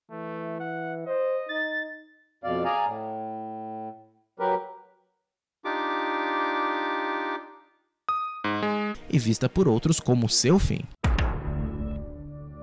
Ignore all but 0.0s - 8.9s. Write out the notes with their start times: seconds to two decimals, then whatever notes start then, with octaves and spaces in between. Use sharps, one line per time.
0.11 E3 A3
0.60 F#5
1.07 C5 D#5
1.49 D#4 A6
2.44 F2 B2 D5 F5
2.65 G#4 D5 F5 G#5 A#5
2.85 A2
4.39 F#3 G4 A#4 B4
5.65 D4 D#4 F4 G4 D6
8.09 D#6
8.44 G#2
8.62 G#3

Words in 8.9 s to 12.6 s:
e vista por outros como seu fim.